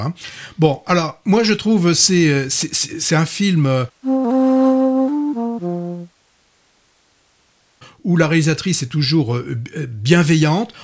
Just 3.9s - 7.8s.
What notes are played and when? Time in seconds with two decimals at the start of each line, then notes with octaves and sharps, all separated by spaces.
4.04 C4
4.24 A#3
4.31 C4
5.08 D4
5.34 A#3
5.60 F3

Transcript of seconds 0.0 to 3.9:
hein. Bon, alors moi je trouve c'est euh, c'est un film